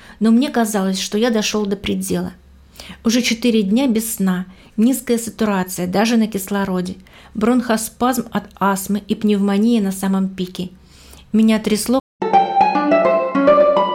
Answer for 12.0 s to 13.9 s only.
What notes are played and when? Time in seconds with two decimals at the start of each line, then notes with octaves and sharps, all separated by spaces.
12.22 A4
12.33 G5
12.61 G#5
12.75 D4
12.91 E5
13.05 C5
13.35 C#4
13.47 D5
13.60 D5
13.77 B5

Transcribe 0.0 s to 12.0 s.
но мне казалось, что я дошел до предела. Уже четыре дня без сна, низкая сатурация даже на кислороде, бронхоспазм от астмы и пневмония на самом пике. Меня трясло,